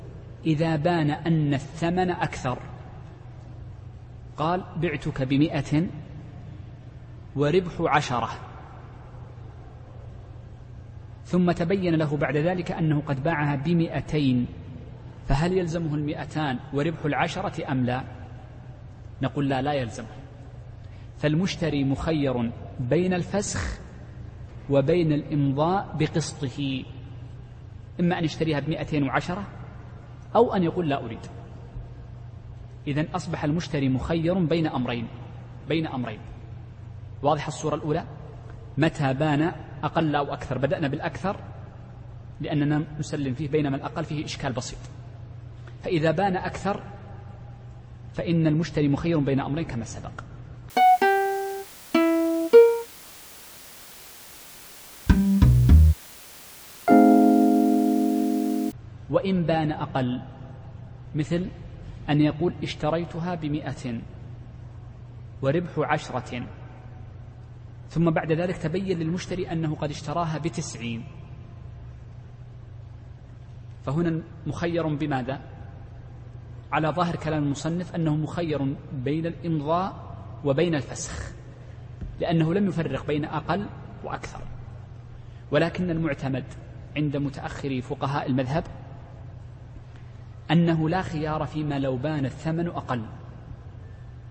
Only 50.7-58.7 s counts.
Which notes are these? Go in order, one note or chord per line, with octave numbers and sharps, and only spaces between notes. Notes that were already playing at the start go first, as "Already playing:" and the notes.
F#5
G4
E4
A#4
G3
B1
D#2
A3 C4 D#4 G#4 F5